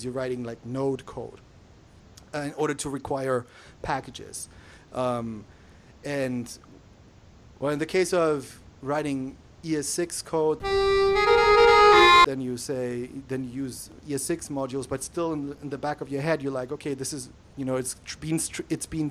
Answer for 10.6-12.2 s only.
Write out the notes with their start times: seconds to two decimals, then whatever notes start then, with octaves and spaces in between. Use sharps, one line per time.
10.63 G4
11.15 G#4
11.26 A#4
11.37 G#4
11.56 A#4
11.67 G#4
11.92 F4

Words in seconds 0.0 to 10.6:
you're writing like node code uh, in order to require packages. Um, and well, in the case of writing ES6 code,